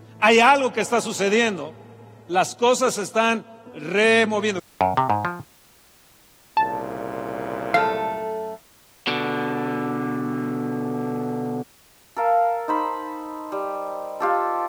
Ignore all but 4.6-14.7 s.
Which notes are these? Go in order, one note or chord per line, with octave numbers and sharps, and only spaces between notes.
F#2
C3
G#2
F3
C2 A#2 C#3 A5
F#2 A3 A4 F5
B2 D3
A4 A#4 F5
D#4 C5 B5
G3
F4 G4 A4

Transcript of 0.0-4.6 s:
Hay algo que está sucediendo. Las cosas se están removiendo.